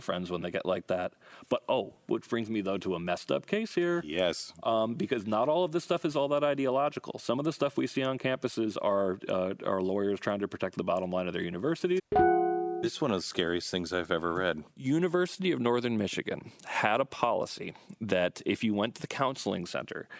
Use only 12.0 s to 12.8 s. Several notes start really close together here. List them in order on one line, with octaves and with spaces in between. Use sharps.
G#4 F#5 F4